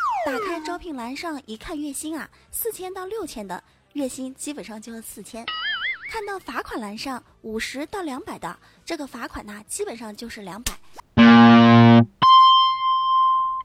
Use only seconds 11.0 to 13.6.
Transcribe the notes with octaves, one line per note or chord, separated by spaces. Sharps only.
A#2
C6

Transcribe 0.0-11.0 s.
打开招聘栏上一看，月薪啊四千到六千的月薪基本上就是四千。看到罚款栏上五十到两百的这个罚款呢，基本上就是两百，